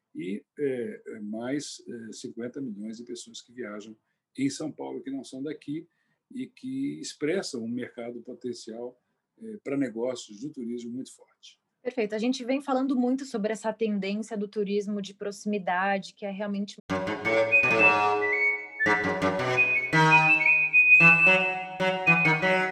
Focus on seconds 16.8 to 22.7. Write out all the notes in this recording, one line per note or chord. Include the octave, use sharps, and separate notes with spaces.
F#2
G#2
A2 C#7
D#7
B2
A2
G#2 E7
B6
C#7
A6
G#2 B6
F#2
F#2
B2
D#7
C#7
D#3 B6
D#7
E7
C#7
D#7
D#7
D#7
E3 E7
F#3
F#3
E3 D#7
D#3 C#7
F#3 B6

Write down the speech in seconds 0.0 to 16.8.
e é, mais é, 50 milhões de pessoas que viajam em São Paulo que não são daqui e que expressam um mercado potencial é, para negócios do turismo muito forte. Perfeito. A gente vem falando muito sobre essa tendência do turismo de proximidade, que é realmente